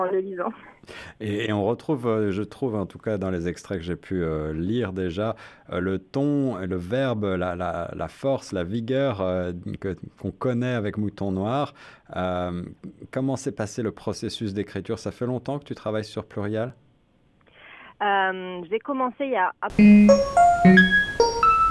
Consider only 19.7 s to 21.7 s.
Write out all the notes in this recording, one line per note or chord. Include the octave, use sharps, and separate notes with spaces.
G#3
C#5
F5
F#3
G#6
A#4
E6